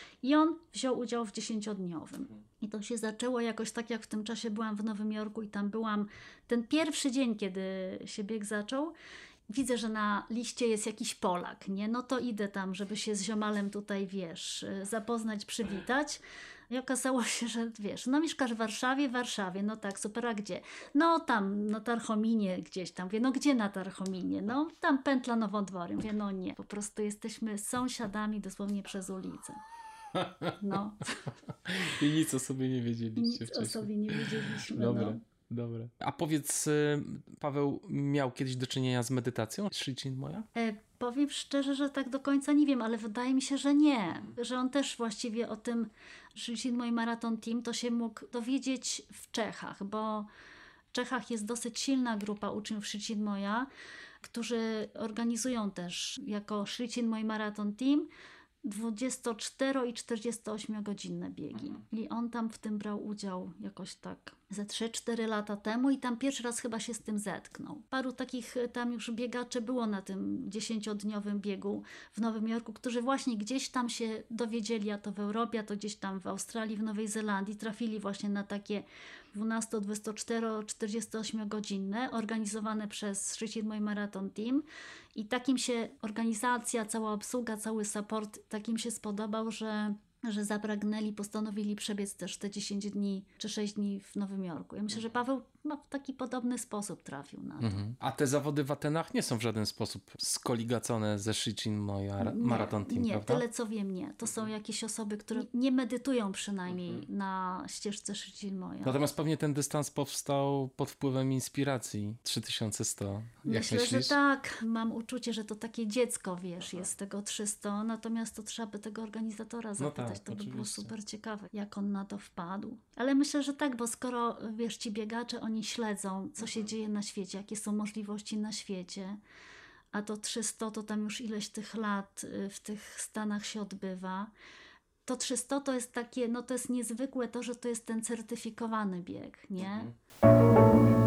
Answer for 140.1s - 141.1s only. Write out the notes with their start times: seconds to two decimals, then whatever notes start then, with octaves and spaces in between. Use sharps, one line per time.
140.23 A#1 C#5 E5
140.39 A#4
140.48 A2
140.56 A4 C#5
140.73 A#1